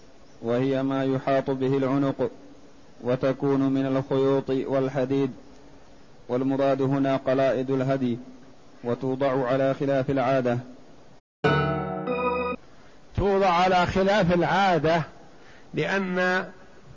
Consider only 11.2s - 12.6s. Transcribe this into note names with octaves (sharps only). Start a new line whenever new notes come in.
D#2 D3 F#3 E5 F#5 E6
B3 B4 D#6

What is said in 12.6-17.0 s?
توضع على خلاف العادة لأن